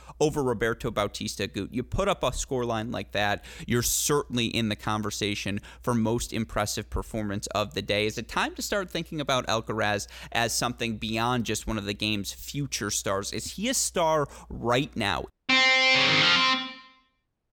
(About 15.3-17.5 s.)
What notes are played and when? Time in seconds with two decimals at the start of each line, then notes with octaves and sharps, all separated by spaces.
15.50 C4
15.95 C#3
16.08 D#3
16.21 F3